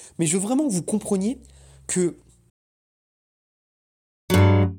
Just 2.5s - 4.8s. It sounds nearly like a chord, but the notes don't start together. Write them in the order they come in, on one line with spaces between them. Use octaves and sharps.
F#3 G2 G#3